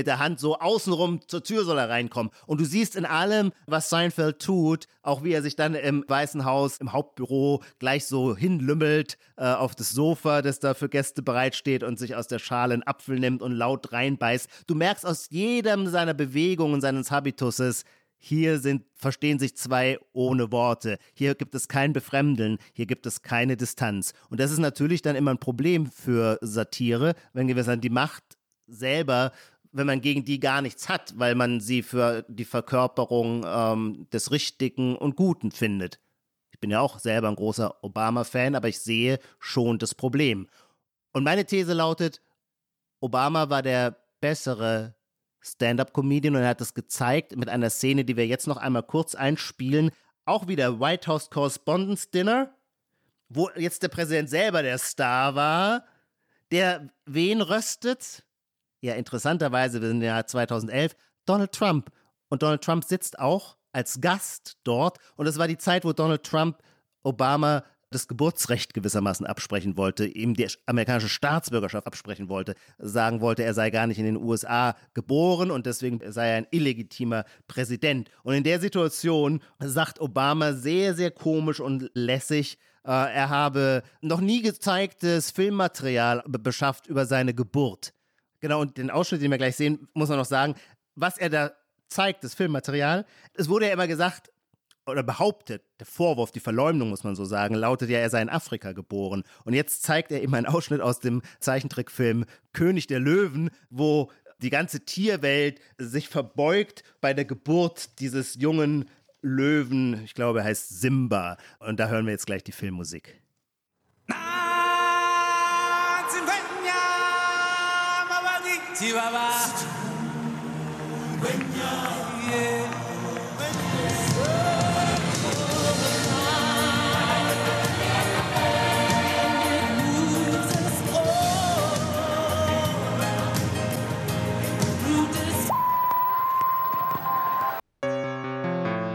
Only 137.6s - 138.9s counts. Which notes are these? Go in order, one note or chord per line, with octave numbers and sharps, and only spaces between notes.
C3 C#5
C3
C3
F3
A2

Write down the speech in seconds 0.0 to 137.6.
mit der Hand so außenrum zur Tür soll er reinkommen. Und du siehst in allem, was Seinfeld tut, auch wie er sich dann im Weißen Haus, im Hauptbüro gleich so hinlümmelt äh, auf das Sofa, das da für Gäste bereitsteht und sich aus der Schale einen Apfel nimmt und laut reinbeißt. Du merkst aus jedem seiner Bewegungen, seines Habituses, hier sind, verstehen sich zwei ohne Worte. Hier gibt es kein Befremdeln. Hier gibt es keine Distanz. Und das ist natürlich dann immer ein Problem für Satire, wenn wir sagen, die Macht selber, wenn man gegen die gar nichts hat, weil man sie für die Verkörperung ähm, des Richtigen und Guten findet. Ich bin ja auch selber ein großer Obama-Fan, aber ich sehe schon das Problem. Und meine These lautet, Obama war der bessere Stand-up-Comedian und er hat das gezeigt mit einer Szene, die wir jetzt noch einmal kurz einspielen. Auch wieder White House Correspondence Dinner, wo jetzt der Präsident selber der Star war, der wen röstet? Ja, interessanterweise, wir sind Jahr 2011, Donald Trump. Und Donald Trump sitzt auch als Gast dort. Und es war die Zeit, wo Donald Trump Obama das Geburtsrecht gewissermaßen absprechen wollte, ihm die amerikanische Staatsbürgerschaft absprechen wollte, sagen wollte, er sei gar nicht in den USA geboren und deswegen sei er ein illegitimer Präsident. Und in der Situation sagt Obama sehr, sehr komisch und lässig, äh, er habe noch nie gezeigtes Filmmaterial beschafft über seine Geburt. Genau, und den Ausschnitt, den wir gleich sehen, muss man noch sagen, was er da zeigt, das Filmmaterial. Es wurde ja immer gesagt, oder behauptet, der Vorwurf, die Verleumdung, muss man so sagen, lautet ja, er sei in Afrika geboren. Und jetzt zeigt er ihm einen Ausschnitt aus dem Zeichentrickfilm König der Löwen, wo die ganze Tierwelt sich verbeugt bei der Geburt dieses jungen Löwen, ich glaube, er heißt Simba. Und da hören wir jetzt gleich die Filmmusik. Yeah.